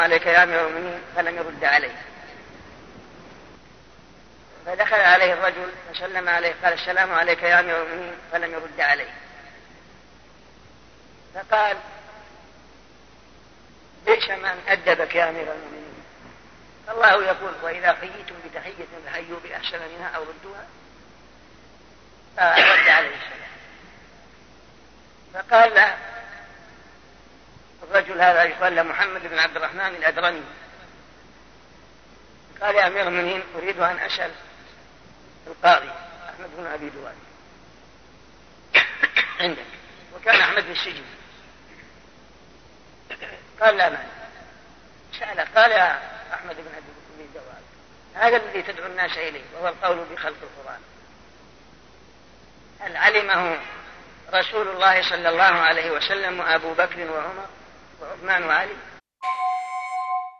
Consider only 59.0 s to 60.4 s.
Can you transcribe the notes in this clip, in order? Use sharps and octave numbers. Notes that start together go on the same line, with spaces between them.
F#5 C6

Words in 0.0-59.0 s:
عليك يا أمير المؤمنين فلم يرد عليه. فدخل عليه الرجل فسلم عليه قال السلام عليك يا أمير المؤمنين فلم يرد عليه. فقال بئس من أدبك يا أمير المؤمنين. الله يقول وإذا حييتم بتحية فحيوا بأحسن منها أو ردوها. فرد عليه السلام. فقال الرجل هذا له محمد بن عبد الرحمن الأدرمي. قال يا أمير المؤمنين أريد أن أسأل القاضي أحمد بن أبي دواد عندك. وكان أحمد في السجن. قال لا مانع. سأله قال يا أحمد بن أبي دواد هذا الذي تدعو الناس إليه وهو القول بخلق القرآن. هل علمه رسول الله صلى الله عليه وسلم وأبو بكر وعمر؟ وعثمان وعلي؟